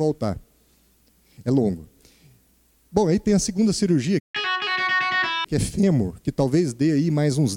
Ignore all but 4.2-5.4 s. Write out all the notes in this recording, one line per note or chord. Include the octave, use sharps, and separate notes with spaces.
G#4
F#4
G#4
F#4
F#4
F#4
F#4
F#4
E4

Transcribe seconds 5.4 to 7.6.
que é fêmur, que talvez dê aí mais uns